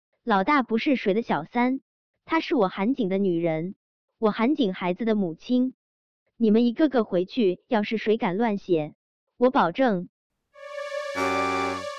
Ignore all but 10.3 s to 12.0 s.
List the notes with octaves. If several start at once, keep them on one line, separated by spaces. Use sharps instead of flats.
C#5 D5
F#2 G4 D6